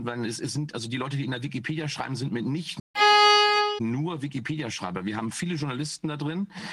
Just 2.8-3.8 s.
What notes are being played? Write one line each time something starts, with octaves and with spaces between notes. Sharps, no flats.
G#4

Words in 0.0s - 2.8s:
Weil es, es sind also die Leute, die in der Wikipedia schreiben, sind mit nicht